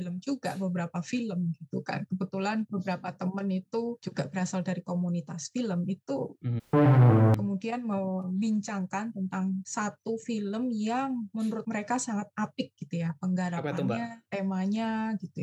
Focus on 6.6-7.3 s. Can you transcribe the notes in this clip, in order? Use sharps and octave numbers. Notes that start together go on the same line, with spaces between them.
D3
C3
B2
A2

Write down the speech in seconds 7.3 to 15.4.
kemudian membincangkan tentang satu film yang menurut mereka sangat apik gitu ya penggarapannya, temanya gitu